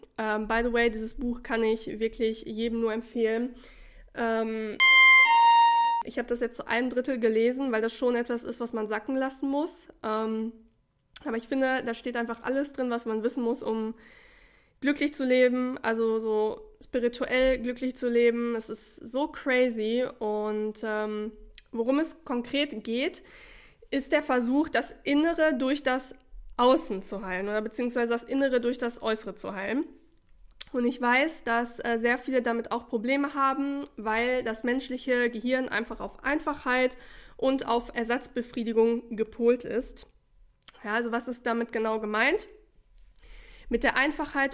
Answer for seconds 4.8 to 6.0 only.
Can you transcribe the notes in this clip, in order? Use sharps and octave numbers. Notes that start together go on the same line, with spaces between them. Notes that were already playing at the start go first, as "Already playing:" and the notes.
Already playing: C6
A#5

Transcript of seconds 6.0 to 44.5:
ich habe das jetzt zu einem Drittel gelesen, weil das schon etwas ist, was man sacken lassen muss. Ähm, aber ich finde, da steht einfach alles drin, was man wissen muss, um glücklich zu leben, also so spirituell glücklich zu leben. Es ist so crazy und ähm, worum es konkret geht, ist der Versuch, das Innere durch das Außen zu heilen oder beziehungsweise das Innere durch das Äußere zu heilen. Und ich weiß, dass äh, sehr viele damit auch Probleme haben, weil das menschliche Gehirn einfach auf Einfachheit und auf Ersatzbefriedigung gepolt ist. Ja, also was ist damit genau gemeint? Mit der Einfachheit